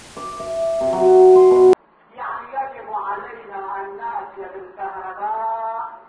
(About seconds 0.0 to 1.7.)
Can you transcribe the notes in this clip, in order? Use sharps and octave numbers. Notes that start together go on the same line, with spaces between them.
D6
E5
C3
F#3
C6
B2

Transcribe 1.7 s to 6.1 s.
يعني يجب علينا أن نأتي بالكهرباء